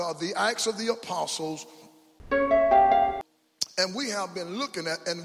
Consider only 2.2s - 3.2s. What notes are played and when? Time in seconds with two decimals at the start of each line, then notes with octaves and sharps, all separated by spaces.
2.31 C#4 C#5
2.51 E5
2.71 G4 F5
2.91 F5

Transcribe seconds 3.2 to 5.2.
and we have been looking at, and